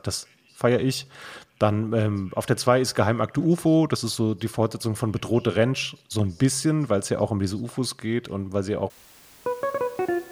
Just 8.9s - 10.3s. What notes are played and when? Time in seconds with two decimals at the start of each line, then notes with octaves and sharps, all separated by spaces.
9.46 B4
9.63 C#5
9.74 C#5
9.81 B4
9.99 F#4
10.08 F4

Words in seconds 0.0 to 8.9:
Das feiere ich. Dann ähm, auf der 2 ist Geheimakte UFO. Das ist so die Fortsetzung von Bedrohte Ranch. So ein bisschen, weil es ja auch um diese UFOs geht und weil sie auch